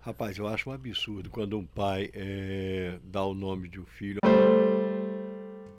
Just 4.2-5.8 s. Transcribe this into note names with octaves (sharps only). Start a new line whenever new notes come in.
G3 A3 C5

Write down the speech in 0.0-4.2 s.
Rapaz, eu acho um absurdo quando um pai é, dá o nome de um filho